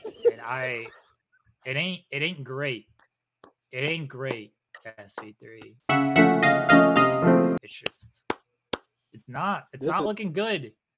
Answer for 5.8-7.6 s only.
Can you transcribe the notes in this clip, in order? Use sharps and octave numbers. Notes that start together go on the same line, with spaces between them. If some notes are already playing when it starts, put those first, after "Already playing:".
C#3 E5 F#5
F3 A3 C#4 E5 F#5
C#3 D#5 F5
F3 A3 C#4 D#5 F5
C3 D#5 F5
F3 A3 C4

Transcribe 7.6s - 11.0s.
It's just it's not it's This not looking good.